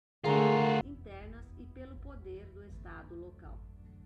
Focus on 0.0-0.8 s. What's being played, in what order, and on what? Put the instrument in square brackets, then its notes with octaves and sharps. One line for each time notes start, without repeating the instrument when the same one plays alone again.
[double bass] D3 A3 [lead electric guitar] F4 F#4 [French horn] G#4 [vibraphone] A#4 A#5